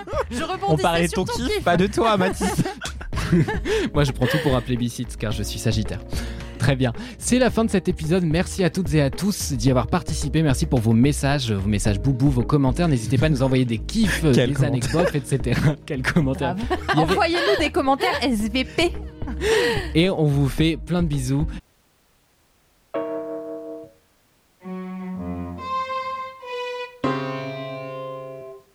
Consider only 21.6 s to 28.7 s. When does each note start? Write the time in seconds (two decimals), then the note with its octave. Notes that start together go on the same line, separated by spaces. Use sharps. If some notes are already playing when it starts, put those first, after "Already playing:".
22.94 D#4 A#4 C#5 E5
24.64 F#3
25.17 F2
25.62 C5
26.46 B4
27.04 C#3 C4 G4 C5 E5 C6